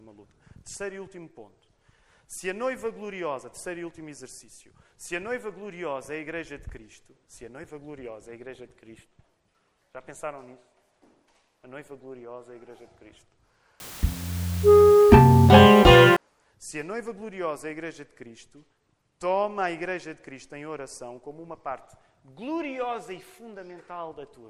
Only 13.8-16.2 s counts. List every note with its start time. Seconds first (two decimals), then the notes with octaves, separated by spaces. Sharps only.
14.03 F2
14.64 G#4
15.12 F#2 C3 A#3 G4 A5
15.50 G3 G#3 C5 F#5 G#5
15.85 B2 F3 G3 F4 B4